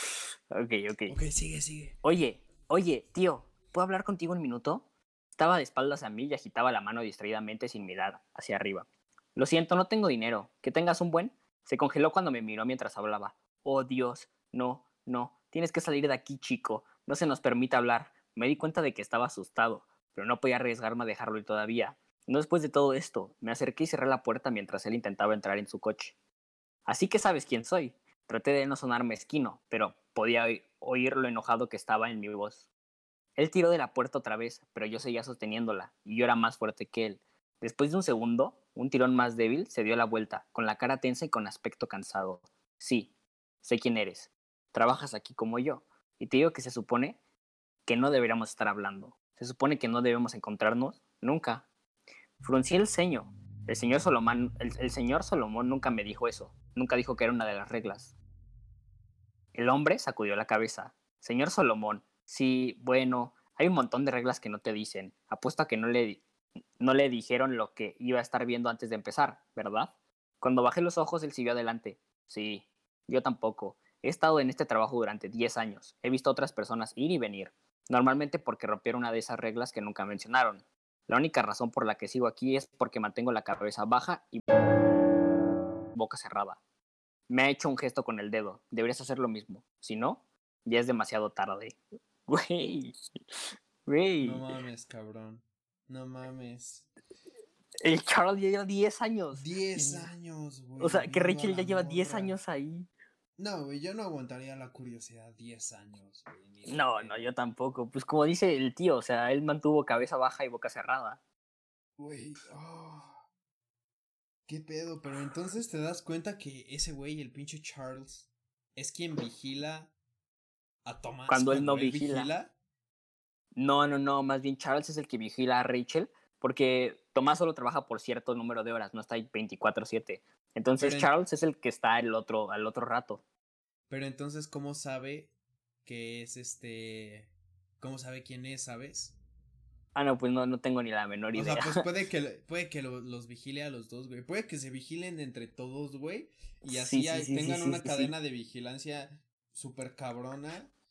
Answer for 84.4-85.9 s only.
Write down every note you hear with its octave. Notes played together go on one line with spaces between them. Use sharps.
F#2 A2 E3 D4 C5 C#5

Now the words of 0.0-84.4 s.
Ok, ok. Ok, sigue, sigue. Oye, oye, tío, ¿puedo hablar contigo un minuto? Estaba de espaldas a mí y agitaba la mano distraídamente sin mirar hacia arriba. Lo siento, no tengo dinero. Que tengas un buen. Se congeló cuando me miró mientras hablaba. Oh, Dios. No, no. Tienes que salir de aquí, chico. No se nos permite hablar. Me di cuenta de que estaba asustado pero no podía arriesgarme a dejarlo ir todavía. No después de todo esto, me acerqué y cerré la puerta mientras él intentaba entrar en su coche. Así que sabes quién soy. Traté de no sonar mezquino, pero podía oír lo enojado que estaba en mi voz. Él tiró de la puerta otra vez, pero yo seguía sosteniéndola, y yo era más fuerte que él. Después de un segundo, un tirón más débil se dio la vuelta, con la cara tensa y con aspecto cansado. Sí, sé quién eres. Trabajas aquí como yo, y te digo que se supone que no deberíamos estar hablando. Se supone que no debemos encontrarnos nunca. Fruncí el ceño. El señor el, señor Solomón nunca me dijo eso. Nunca dijo que era una de las reglas. El hombre sacudió la cabeza. Señor Solomón, sí, bueno, hay un montón de reglas que no te dicen. Apuesto a que no le, no le dijeron lo que iba a estar viendo antes de empezar, ¿verdad? Cuando bajé los ojos, él siguió adelante. Sí, yo tampoco. He estado en este trabajo durante 10 años. He visto otras personas ir y venir normalmente porque rompieron una de esas reglas que nunca mencionaron. La única razón por la que sigo aquí es porque mantengo la cabeza baja y